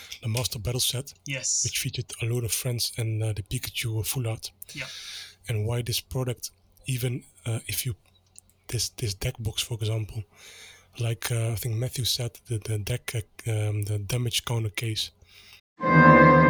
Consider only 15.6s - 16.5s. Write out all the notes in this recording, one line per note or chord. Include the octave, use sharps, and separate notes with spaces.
D#2 D3 E3 B3 C5